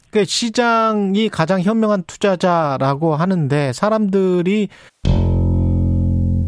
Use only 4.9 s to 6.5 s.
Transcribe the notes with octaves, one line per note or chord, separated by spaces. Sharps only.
F1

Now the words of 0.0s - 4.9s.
그 시장이 가장 현명한 투자자라고 하는데 사람들이